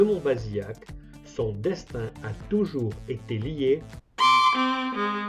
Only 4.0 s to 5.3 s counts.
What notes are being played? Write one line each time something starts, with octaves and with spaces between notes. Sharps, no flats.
C6 D6
C4
G#3